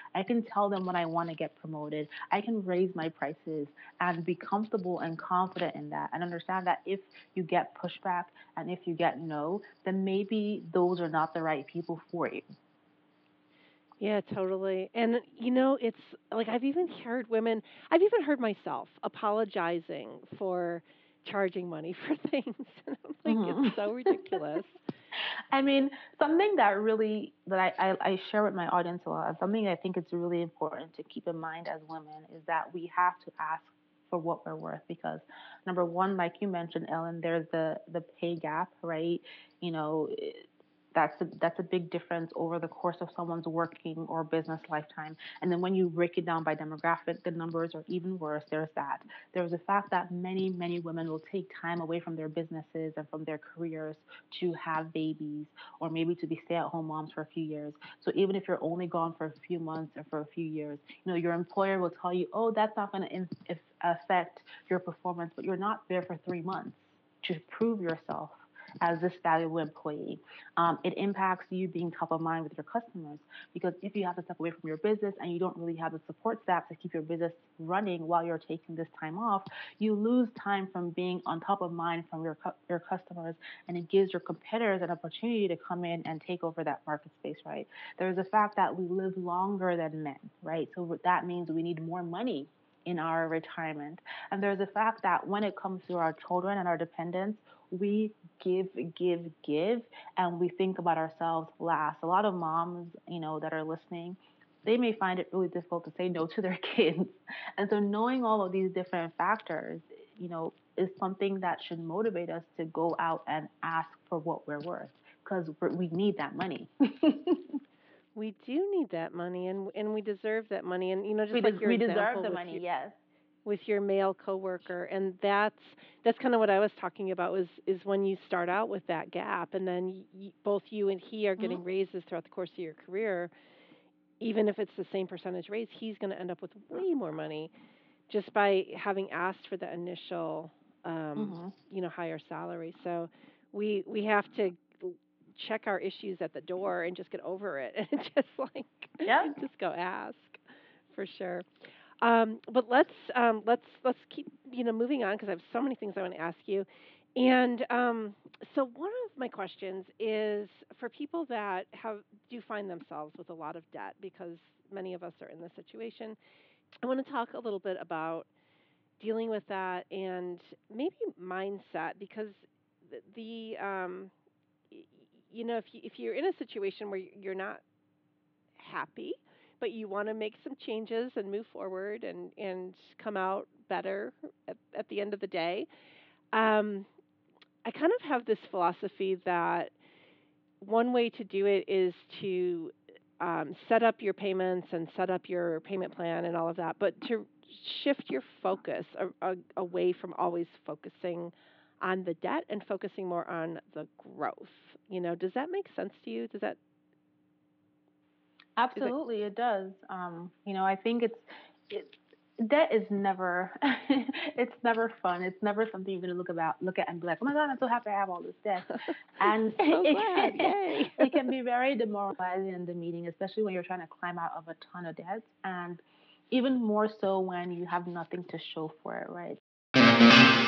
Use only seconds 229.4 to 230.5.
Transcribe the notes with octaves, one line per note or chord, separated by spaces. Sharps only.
C3
A#2
A#2
C3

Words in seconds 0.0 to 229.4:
I can tell them when I want to get promoted. I can raise my prices and be comfortable and confident in that and understand that if you get pushback and if you get no, then maybe those are not the right people for you. Yeah, totally. And you know, it's like I've even heard women, I've even heard myself apologizing for charging money for things. And I'm like, mm-hmm. it's so ridiculous. I mean, something that really that I, I, I share with my audience a lot, something I think it's really important to keep in mind as women is that we have to ask for what we're worth because number one, like you mentioned, Ellen, there's the the pay gap, right? You know, that's a, that's a big difference over the course of someone's working or business lifetime. And then when you break it down by demographic, the numbers are even worse. There's that. There's the fact that many, many women will take time away from their businesses and from their careers to have babies or maybe to be stay at home moms for a few years. So even if you're only gone for a few months or for a few years, you know, your employer will tell you, oh, that's not going to affect your performance, but you're not there for three months to prove yourself as this valuable employee. Um, it impacts you being top of mind with your customers because if you have to step away from your business and you don't really have the support staff to keep your business running while you're taking this time off, you lose time from being on top of mind from your your customers, and it gives your competitors an opportunity to come in and take over that market space. Right? There's a fact that we live longer than men. Right? So that means we need more money in our retirement. And there's a fact that when it comes to our children and our dependents, we give, give, give, and we think about ourselves last. A lot of moms, you know, that are listening, they may find it really difficult to say no to their kids. And so knowing all of these different factors, you know, is something that should motivate us to go out and ask for what we're worth because we need that money. we do need that money and and we deserve that money and you know just we like your we deserve the money, your, yes with your male coworker and that's that's kind of what I was talking about was is when you start out with that gap and then y- both you and he are getting mm-hmm. raises throughout the course of your career even if it's the same percentage raise he's going to end up with way more money just by having asked for the initial um mm-hmm. you know higher salary so we we have to check our issues at the door and just get over it and just like yeah just go ask for sure um, but let's um, let's let's keep you know moving on because I have so many things I want to ask you. And um, so one of my questions is for people that have do find themselves with a lot of debt because many of us are in this situation. I want to talk a little bit about dealing with that and maybe mindset because the, the um, you know if you if you're in a situation where you're not happy but you want to make some changes and move forward and, and come out better at, at the end of the day. Um, I kind of have this philosophy that one way to do it is to um, set up your payments and set up your payment plan and all of that, but to shift your focus a, a, away from always focusing on the debt and focusing more on the growth. You know, does that make sense to you? Does that Absolutely, it, it does. Um, you know, I think it's it, debt is never it's never fun. It's never something you're gonna look about look at and be like, oh my god, I'm so happy I have all this debt. And so it, it can be very demoralizing in the meeting, especially when you're trying to climb out of a ton of debt, and even more so when you have nothing to show for it, right?